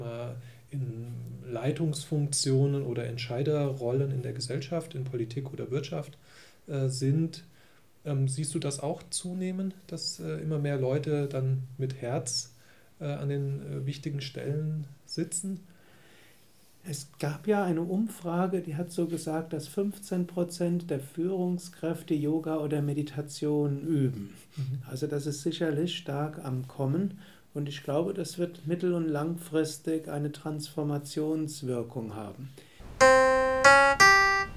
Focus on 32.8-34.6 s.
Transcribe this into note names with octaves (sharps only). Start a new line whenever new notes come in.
C4
C#4
G4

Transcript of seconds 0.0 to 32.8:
mal, in Leitungsfunktionen oder Entscheiderrollen in der Gesellschaft, in Politik oder Wirtschaft äh, sind. Ähm, siehst du das auch zunehmen, dass äh, immer mehr Leute dann mit Herz äh, an den äh, wichtigen Stellen sitzen? Es gab ja eine Umfrage, die hat so gesagt, dass 15 Prozent der Führungskräfte Yoga oder Meditation üben. Mhm. Also das ist sicherlich stark am Kommen. Und ich glaube, das wird mittel- und langfristig eine Transformationswirkung haben.